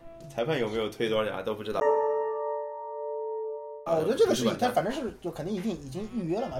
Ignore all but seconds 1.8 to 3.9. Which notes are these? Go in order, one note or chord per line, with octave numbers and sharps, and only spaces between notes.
A4 D5 A#5